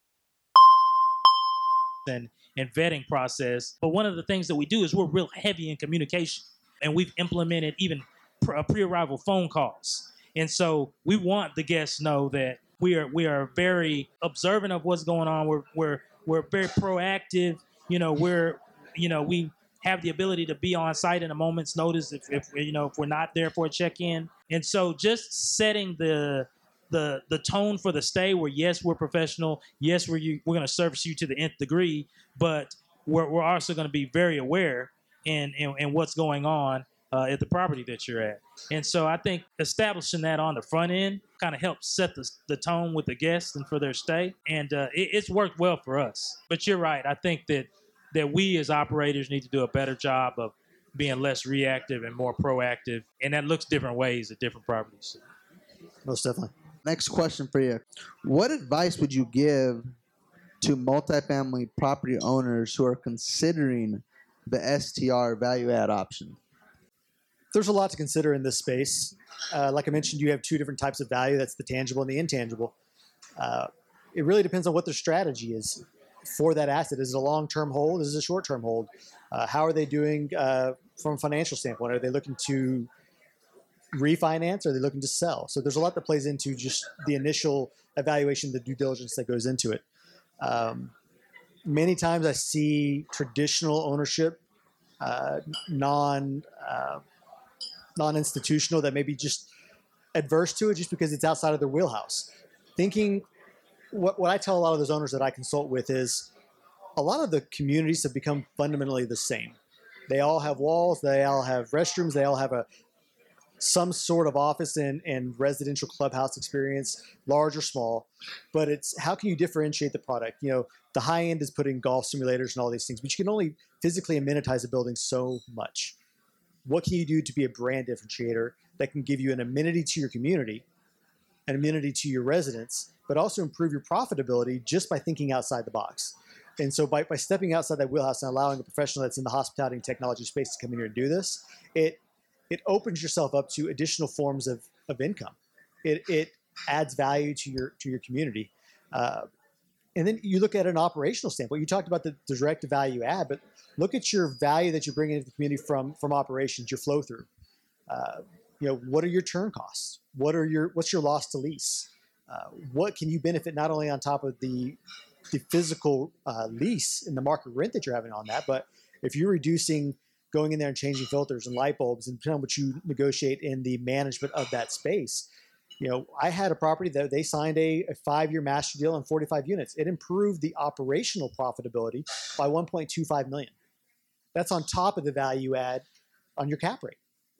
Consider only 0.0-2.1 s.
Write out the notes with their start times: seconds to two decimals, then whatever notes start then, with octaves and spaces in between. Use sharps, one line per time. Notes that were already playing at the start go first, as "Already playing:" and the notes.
0.56 C6
1.25 C6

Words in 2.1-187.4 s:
and and vetting process. But one of the things that we do is we're real heavy in communication, and we've implemented even uh, pre-arrival phone calls. And so we want the guests know that we are we are very observant of what's going on. We're we're we're very proactive. You know, we're you know we have the ability to be on site in a moment's notice if, if you know if we're not there for a check-in. And so just setting the the the tone for the stay where yes we're professional yes we're you, we're going to service you to the nth degree but we're, we're also going to be very aware in, in, in what's going on uh, at the property that you're at. And so i think establishing that on the front end kind of helps set the, the tone with the guests and for their stay. And uh, it, it's worked well for us. But you're right i think that that we as operators need to do a better job of being less reactive and more proactive and that looks different ways at different properties most definitely Next question for you. What advice would you give to multifamily property owners who are considering the STR value add option? There's a lot to consider in this space. Uh, like I mentioned, you have two different types of value that's the tangible and the intangible. Uh, it really depends on what their strategy is for that asset. Is it a long term hold? Is it a short term hold? Uh, how are they doing uh, from a financial standpoint? Are they looking to refinance are they looking to sell? So there's a lot that plays into just the initial evaluation, the due diligence that goes into it. Um, many times I see traditional ownership, uh, non uh, non-institutional that may be just adverse to it just because it's outside of their wheelhouse. Thinking what what I tell a lot of those owners that I consult with is a lot of the communities have become fundamentally the same. They all have walls, they all have restrooms, they all have a some sort of office and, and residential clubhouse experience, large or small. But it's how can you differentiate the product? You know, the high end is putting golf simulators and all these things, but you can only physically amenitize a building so much. What can you do to be a brand differentiator that can give you an amenity to your community, an amenity to your residents, but also improve your profitability just by thinking outside the box? And so by, by stepping outside that wheelhouse and allowing a professional that's in the hospitality and technology space to come in here and do this, it it opens yourself up to additional forms of, of income. It, it adds value to your to your community. Uh, and then you look at an operational standpoint. You talked about the, direct value add, but look at your value that you're bringing into the community from from operations, your flow through. Uh, you know, what are your turn costs? What are your what's your loss to lease? Uh, what can you benefit not only on top of the the physical uh, lease and the market rent that you're having on that, but if you're reducing going in there and changing filters and light bulbs and depending on what you negotiate in the management of that space. You know, I had a property that they signed a, a five year master deal on 45 units. It improved the operational profitability by 1.25 million. That's on top of the value add on your cap rate.